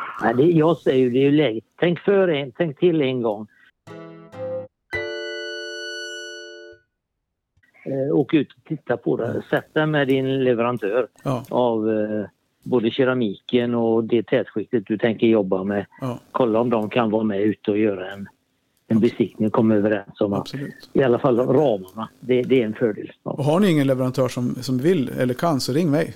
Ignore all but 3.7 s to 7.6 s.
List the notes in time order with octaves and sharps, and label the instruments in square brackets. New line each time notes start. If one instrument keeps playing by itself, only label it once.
[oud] E3 G#3
G#2 F3 C4
[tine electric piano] F4 A4 D5 [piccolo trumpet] F#6 [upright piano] B6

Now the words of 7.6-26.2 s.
Eh, åk ut och titta på det. Sätt dig med din leverantör Ja, av eh, både keramiken och det tätskiktet du tänker jobba med. ja Kolla om de kan vara med ute och göra en, en besiktning komma överens om att i alla fall ramarna. Det, det är en fördel. Ja. Och har ni ingen leverantör som, som vill eller kan så ring mig.